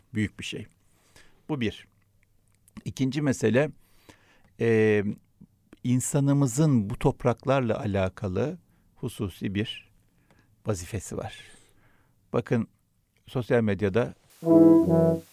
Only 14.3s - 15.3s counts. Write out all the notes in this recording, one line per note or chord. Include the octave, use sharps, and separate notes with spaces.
G#2 E3 E4
F#2 E3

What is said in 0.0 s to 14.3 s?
Büyük bir şey. Bu bir. İkinci mesele e, insanımızın bu topraklarla alakalı hususi bir vazifesi var. Bakın sosyal medyada